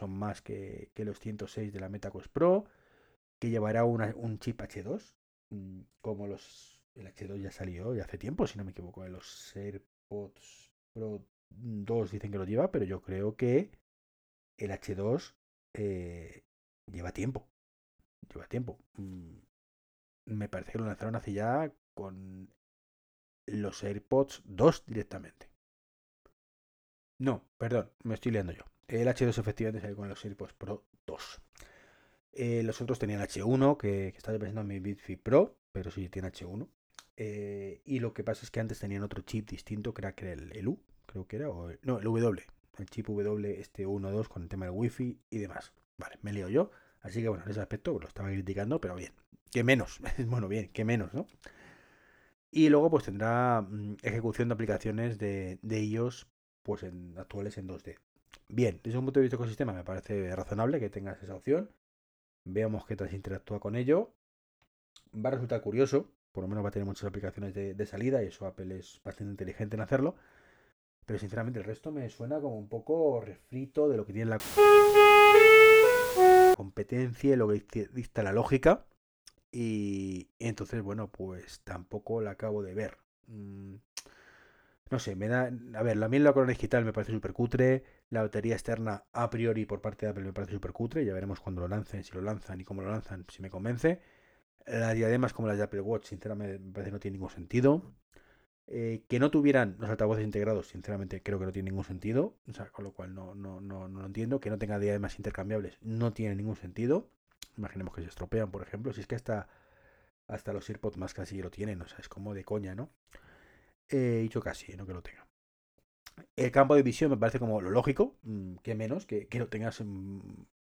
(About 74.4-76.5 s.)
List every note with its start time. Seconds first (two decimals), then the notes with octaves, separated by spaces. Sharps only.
74.57 G#4
74.94 G#4
75.34 A4
75.83 B4
76.16 F#4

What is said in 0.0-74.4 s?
son más que, que los 106 de la MetaQuest Pro, que llevará un chip H2, mm, como los... El H2 ya salió ya hace tiempo, si no me equivoco, en los AirPods Pro 2 dicen que lo lleva, pero yo creo que el H2 eh, lleva tiempo. Lleva tiempo. Mm, me parece que lo lanzaron hace ya con los AirPods 2 directamente. No, perdón, me estoy liando yo. El H2 efectivamente salió con los AirPods Pro 2. Eh, los otros tenían H1, que, que estaba pensando en mi Bitfit Pro, pero sí tiene H1. Eh, y lo que pasa es que antes tenían otro chip distinto, que era, que el, el, U, creo que era, o no, el W, el chip W este 1.2 con el tema del wifi y demás. Vale, me lío yo. Así que bueno, en ese aspecto lo estaba criticando, pero bien. Que menos. bueno, bien, que menos, ¿no? Y luego pues tendrá mm, ejecución de aplicaciones de, de pues en, actuales en 2D. Bien, desde un punto de vista ecosistema me parece razonable que tengas esa opción. Veamos qué tal se interactúa con ello. Va a resultar curioso, por lo menos va a tener muchas aplicaciones de, de salida y eso Apple es bastante inteligente en hacerlo. Pero sinceramente el resto me suena como un poco refrito de lo que tiene la